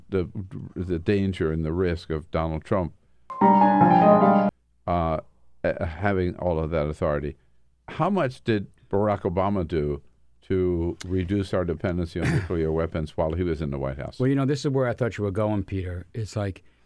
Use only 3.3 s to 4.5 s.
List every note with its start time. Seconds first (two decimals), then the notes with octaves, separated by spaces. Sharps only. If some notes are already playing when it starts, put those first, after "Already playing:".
Already playing: C6
3.41 G3 A#5
3.61 D4 G#5
3.81 F3 G#5
3.91 G5
4.02 G#3 D#5
4.12 D#5
4.21 G3 F5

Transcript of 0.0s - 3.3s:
the the danger and the risk of Donald Trump